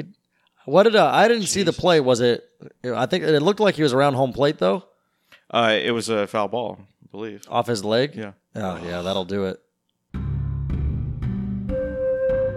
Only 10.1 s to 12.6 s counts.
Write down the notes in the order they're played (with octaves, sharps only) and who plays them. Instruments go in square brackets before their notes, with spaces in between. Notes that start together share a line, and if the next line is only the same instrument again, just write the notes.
[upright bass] G#1 C#2
D#1 D2
B2 G3
[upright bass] D4 [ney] C5
[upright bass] G#1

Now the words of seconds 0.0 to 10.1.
What did uh, I didn't see the play? Was it? I think it looked like he was around home plate though, Uh, it was a foul ball, I believe. off his leg. Yeah. Oh yeah, that'll do it.